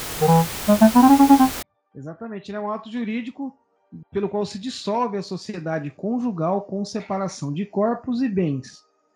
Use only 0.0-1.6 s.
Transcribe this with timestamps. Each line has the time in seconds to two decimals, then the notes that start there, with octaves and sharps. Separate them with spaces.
0.21 D#3
0.28 E3
0.68 G#3
0.81 A3
0.95 B3
1.03 C4
1.09 C#4
1.19 C#4
1.29 C#4
1.39 C4